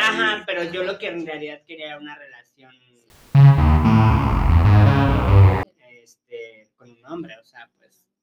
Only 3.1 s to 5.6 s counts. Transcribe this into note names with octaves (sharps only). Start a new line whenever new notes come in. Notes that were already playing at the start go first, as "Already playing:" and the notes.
C#3
D#2
A2
C#2
F#1
E2
G#2
C#3
B1
G2
F#2